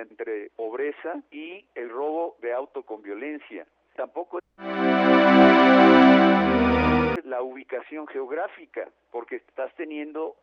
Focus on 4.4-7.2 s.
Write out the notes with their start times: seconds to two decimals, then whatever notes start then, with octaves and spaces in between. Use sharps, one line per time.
4.57 G3 C4 E4 D5 F#5
6.34 D#2 B3 A#4 D6 D#7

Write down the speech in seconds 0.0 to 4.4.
entre pobreza y el robo de auto con violencia tampoco